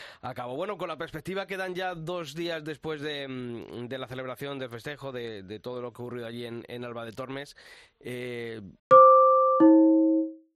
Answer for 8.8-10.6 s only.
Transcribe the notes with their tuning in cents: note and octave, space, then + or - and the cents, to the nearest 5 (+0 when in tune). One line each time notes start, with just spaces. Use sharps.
C5 +0 D6 +0
E4 -40 C5 +45